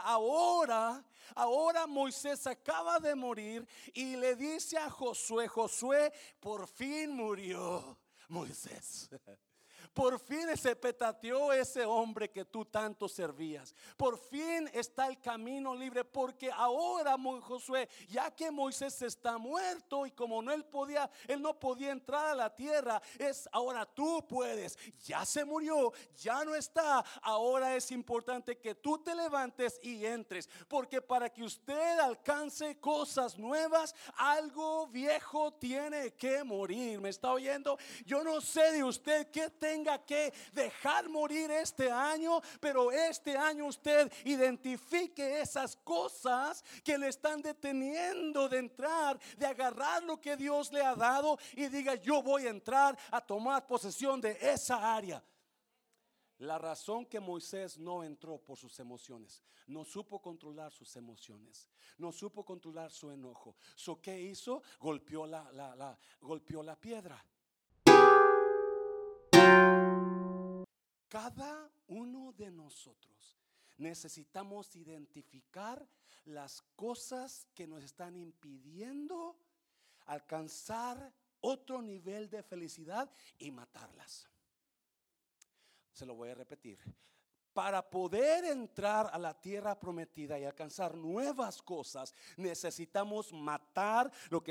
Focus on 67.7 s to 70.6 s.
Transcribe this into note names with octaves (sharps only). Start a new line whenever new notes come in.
G4 G#4 B4
F#3 F4 G5 A#5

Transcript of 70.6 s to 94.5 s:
Cada uno de nosotros necesitamos identificar las cosas que nos están impidiendo alcanzar otro nivel de felicidad y matarlas. Se lo voy a repetir para poder entrar a la tierra prometida y alcanzar nuevas cosas, necesitamos matar lo que